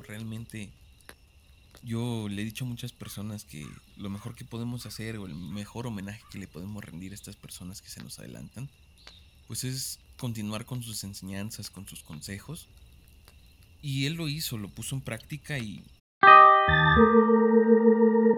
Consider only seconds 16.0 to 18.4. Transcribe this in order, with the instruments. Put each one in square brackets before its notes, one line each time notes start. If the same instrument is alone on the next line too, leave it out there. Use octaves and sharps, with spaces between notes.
[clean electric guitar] G4 D#5
[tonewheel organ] D#2 A5 A6
A3 A#4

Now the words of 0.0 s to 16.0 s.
Realmente yo le he dicho a muchas personas que lo mejor que podemos hacer o el mejor homenaje que le podemos rendir a estas personas que se nos adelantan, pues es continuar con sus enseñanzas, con sus consejos. Y él lo hizo, lo puso en práctica y